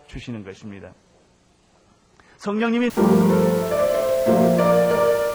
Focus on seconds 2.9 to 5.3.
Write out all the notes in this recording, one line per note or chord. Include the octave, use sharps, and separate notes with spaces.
G2 F3 A3 G4 A#4
A#4
A4 C5
E5
D5
C5 E5
C5 E5
A#2 F3 A#3 C5 E5
A#4 D5
A#4 D5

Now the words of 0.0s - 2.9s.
주시는 것입니다. 성령님이